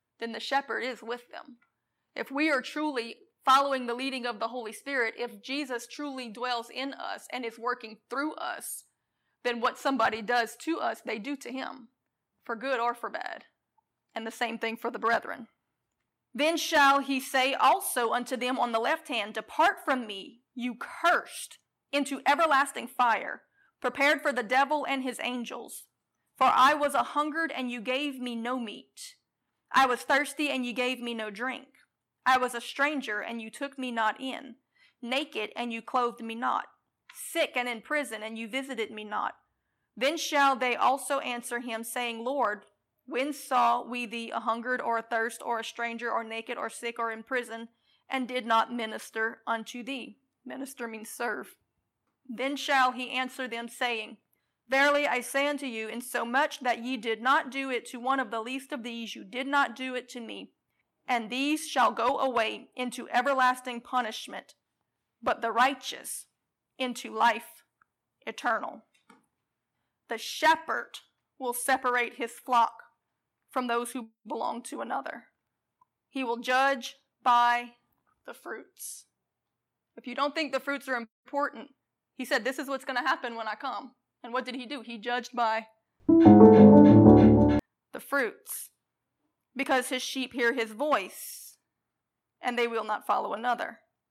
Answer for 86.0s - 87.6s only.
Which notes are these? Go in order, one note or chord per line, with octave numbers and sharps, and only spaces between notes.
E4
G#2
A3
G#1
D4
A2
D2
D2
D4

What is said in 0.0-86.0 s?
then the shepherd is with them. If we are truly following the leading of the Holy Spirit, if Jesus truly dwells in us and is working through us, then what somebody does to us, they do to him, for good or for bad. And the same thing for the brethren. Then shall he say also unto them on the left hand, Depart from me, you cursed, into everlasting fire, prepared for the devil and his angels. For I was a hungered, and you gave me no meat. I was thirsty, and you gave me no drink. I was a stranger, and you took me not in. Naked, and you clothed me not. Sick and in prison, and you visited me not. Then shall they also answer him, saying, Lord, when saw we thee a hungered, or athirst, or a stranger, or naked, or sick, or in prison, and did not minister unto thee? Minister means serve. Then shall he answer them, saying, Verily I say unto you, insomuch that ye did not do it to one of the least of these, you did not do it to me. And these shall go away into everlasting punishment, but the righteous into life eternal. The shepherd will separate his flock from those who belong to another. He will judge by the fruits. If you don't think the fruits are important, he said, This is what's going to happen when I come. And what did he do? He judged by